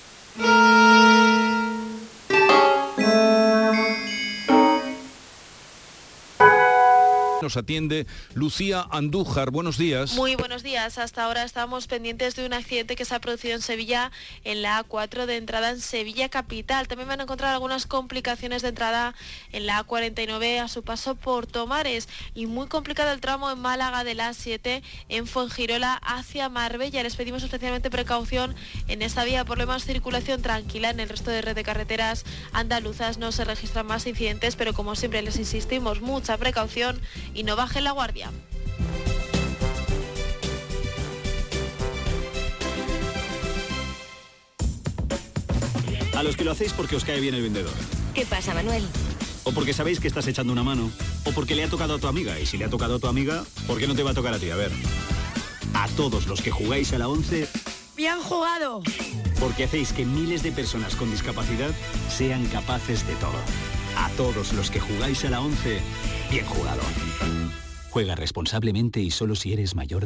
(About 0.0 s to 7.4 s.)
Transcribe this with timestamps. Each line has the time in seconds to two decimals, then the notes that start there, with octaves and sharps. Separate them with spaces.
0.37 A3 A#4
2.30 G4 A5
2.49 C#4 G#4
2.98 G#3 A3 C4 G#6 B6 D#7
3.73 C7 C#7
4.07 C#7 F#7
4.49 C4 D#4 A4 C#5
6.40 G#4 B4 F#5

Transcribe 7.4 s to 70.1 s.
nos atiende Lucía Andújar. Buenos días. Muy buenos días. Hasta ahora estamos pendientes de un accidente que se ha producido en Sevilla, en la A4 de entrada en Sevilla Capital. También van a encontrar algunas complicaciones de entrada en la A49 a su paso por Tomares y muy complicado el tramo en Málaga de la A7 en Fuengirola hacia Marbella. Les pedimos especialmente precaución en esta vía, lo más circulación tranquila en el resto de red de carreteras andaluzas no se registran más incidentes, pero como siempre les insistimos, mucha precaución y no baje la guardia. A los que lo hacéis porque os cae bien el vendedor. ¿Qué pasa, Manuel? O porque sabéis que estás echando una mano. O porque le ha tocado a tu amiga. Y si le ha tocado a tu amiga, ¿por qué no te va a tocar a ti? A ver. A todos los que jugáis a la 11... ¡Bien jugado! Porque hacéis que miles de personas con discapacidad sean capaces de todo. A todos los que jugáis a la 11, bien jugado. Juega responsablemente y solo si eres mayor